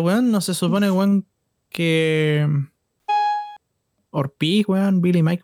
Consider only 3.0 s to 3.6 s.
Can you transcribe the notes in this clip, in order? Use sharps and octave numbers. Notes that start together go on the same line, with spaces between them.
G#5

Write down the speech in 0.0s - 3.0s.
weón, no se supone, weón, que.